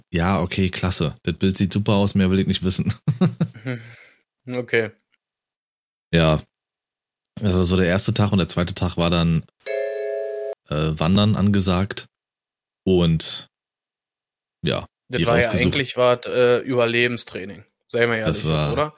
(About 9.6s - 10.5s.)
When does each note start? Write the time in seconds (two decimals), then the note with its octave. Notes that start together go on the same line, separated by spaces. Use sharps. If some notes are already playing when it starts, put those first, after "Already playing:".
9.66 G#4 A4 C5 C#5 E5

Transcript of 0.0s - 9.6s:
Ja, okay, klasse. Das Bild sieht super aus, mehr will ich nicht wissen. okay. Ja. Also so der erste Tag und der zweite Tag war dann